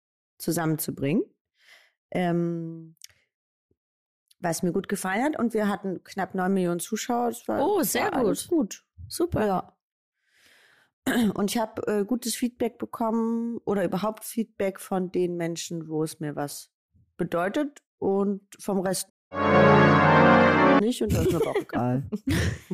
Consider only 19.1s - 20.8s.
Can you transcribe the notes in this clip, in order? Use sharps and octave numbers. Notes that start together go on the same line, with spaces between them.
F#2 D3 F3 G#3 C#5
F#2 D#3 F#3 A#3 D4 C5
F#3 A3 C#4 D5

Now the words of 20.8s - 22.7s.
nicht und das ist mir auch egal.